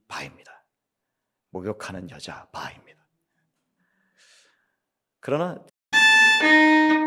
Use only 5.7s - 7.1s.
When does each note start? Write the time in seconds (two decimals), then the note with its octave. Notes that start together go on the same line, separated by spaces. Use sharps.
5.93 A5
6.42 D#4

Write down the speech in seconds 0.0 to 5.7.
바입니다. 목욕하는 여자 바입니다. 그러나